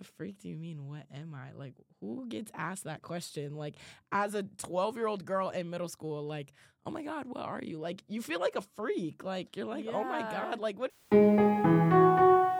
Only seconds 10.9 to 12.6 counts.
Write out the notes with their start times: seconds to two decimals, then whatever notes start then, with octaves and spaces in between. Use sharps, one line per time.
11.12 G#3
11.38 G#4
11.64 E3
11.91 F#4
12.17 F#4